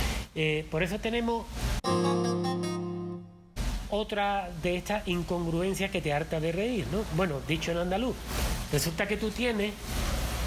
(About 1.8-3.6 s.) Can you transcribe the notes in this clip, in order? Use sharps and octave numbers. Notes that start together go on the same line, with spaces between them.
G#2 F3 A#3 C4
C#4
A#3
C4
D#4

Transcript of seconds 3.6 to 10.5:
otra de estas incongruencias que te harta de reír, ¿no? Bueno, dicho en andaluz, resulta que tú tienes